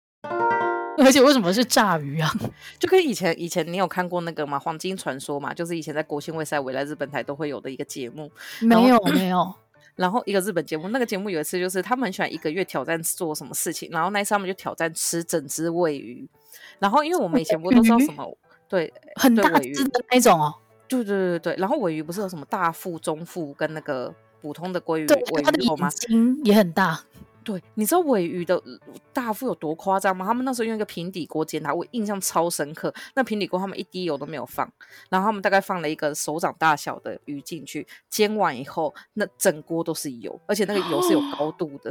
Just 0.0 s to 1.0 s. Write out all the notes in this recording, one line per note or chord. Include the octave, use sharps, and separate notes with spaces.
D4
F4
A#4
G4
F4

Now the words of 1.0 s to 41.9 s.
而且为什么是炸鱼啊？就跟以前以前你有看过那个吗？黄金传说嘛，就是以前在国庆卫赛未来日本台都会有的一个节目。没有没有。然后一个日本节目，那个节目有一次就是他们很喜欢一个月挑战做什么事情，然后那一次他们就挑战吃整只鮪鱼。然后因为我们以前不都知道什么对很大只的那种哦，对对对对。然后尾鱼不是有什么大腹、中腹跟那个普通的鲑鱼、尾鱼吗？睛也很大。对，你知道尾鱼的大腹有多夸张吗？他们那时候用一个平底锅煎它，我印象超深刻。那平底锅他们一滴油都没有放，然后他们大概放了一个手掌大小的鱼进去，煎完以后，那整锅都是油，而且那个油是有高度的。